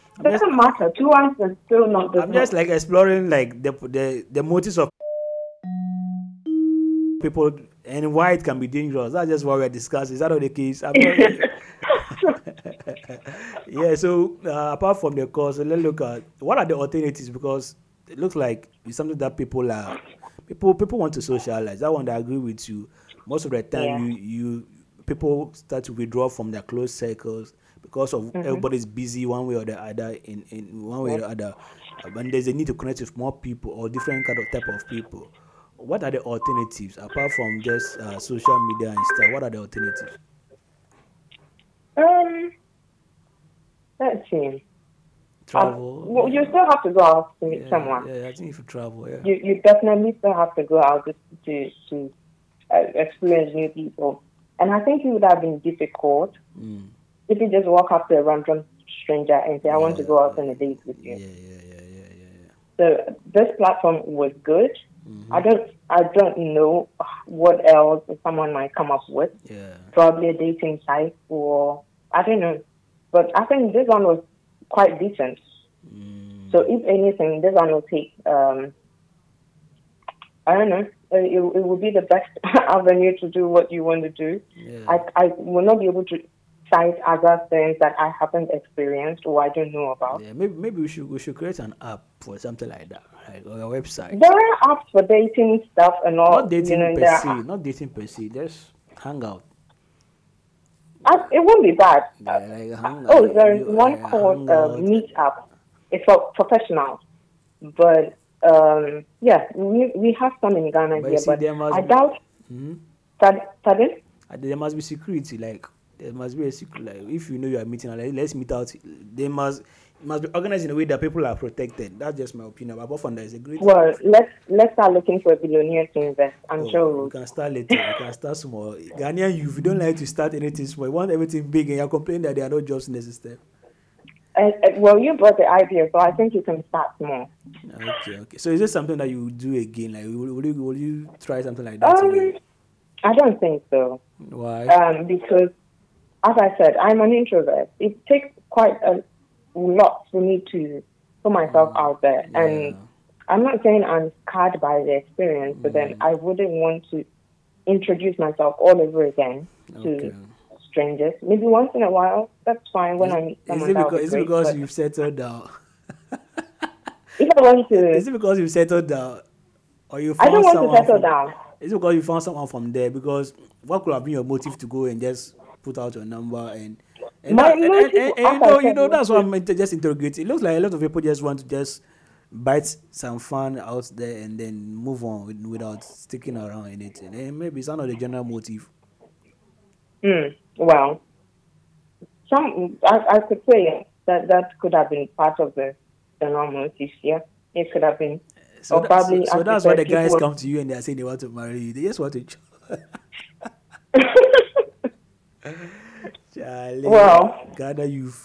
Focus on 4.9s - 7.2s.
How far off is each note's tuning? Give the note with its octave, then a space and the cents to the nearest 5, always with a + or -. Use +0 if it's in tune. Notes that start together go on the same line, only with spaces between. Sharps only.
D5 +35
F#3 -20
D#4 +30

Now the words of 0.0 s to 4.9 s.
it doesn't matter. Two answers still not the I'm just like exploring like the the the motives of